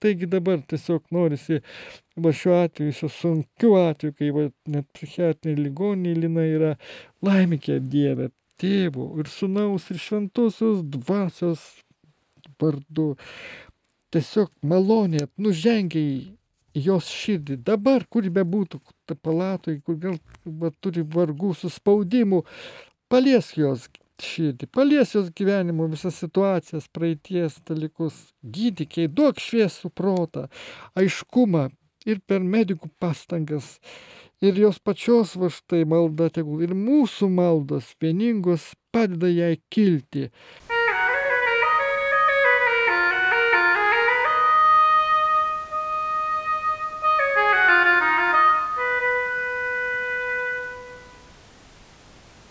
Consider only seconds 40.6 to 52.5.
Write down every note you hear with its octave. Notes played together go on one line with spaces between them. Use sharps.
A#4
G#4
F#4
B4
C#5
C#5
B4
B4
A#4
D#5
C#5
C#5
D#5
C#5
B4
B4
A#4
F4
F#4
A#4
F4
G#4
A#4
B4
D#5
D#5
D#5
C#5
G#4
F#4
F4
F4
D#4
F4
D#5
B4
B4